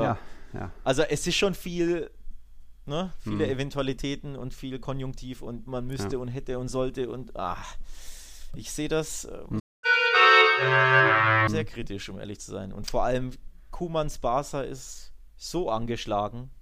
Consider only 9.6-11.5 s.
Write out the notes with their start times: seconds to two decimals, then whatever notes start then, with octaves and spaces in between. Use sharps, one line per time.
9.84 A#4 B4 A#5
10.14 F#4 A4 C5 F#5 A#5 D#6
10.58 C3 C#5
11.02 A2